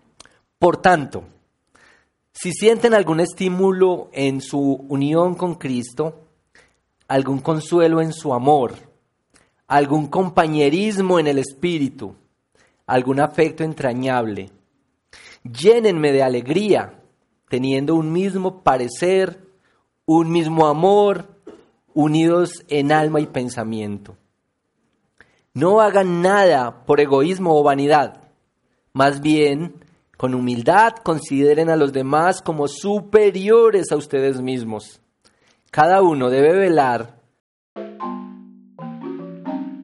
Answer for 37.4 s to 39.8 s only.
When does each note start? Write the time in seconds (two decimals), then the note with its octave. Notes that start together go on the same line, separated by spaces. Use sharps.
37.76 G#3 F4 G#4 A#4 C5 E5
38.00 G3 B3 F4 G5 A5 C6
38.79 E3 A#3
39.01 C#4 F4 F#4
39.19 F3
39.45 G3 C4 C#4 D#4 D#5 G5